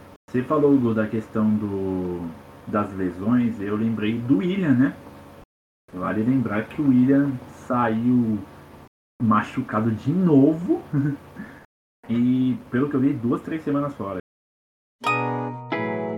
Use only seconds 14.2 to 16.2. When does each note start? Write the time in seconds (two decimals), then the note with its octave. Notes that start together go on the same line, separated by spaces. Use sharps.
15.04 B2 B3 D4 G#4 A#4 D#6
15.72 A2 E3 F#3 E4 G#4 B4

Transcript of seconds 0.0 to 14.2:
Você falou, Igor, da questão do, das lesões, eu lembrei do William, né? Vale lembrar que o William saiu machucado de novo. e pelo que eu vi, duas, três semanas fora.